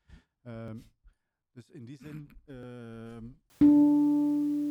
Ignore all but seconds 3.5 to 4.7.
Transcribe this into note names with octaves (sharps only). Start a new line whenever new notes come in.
D4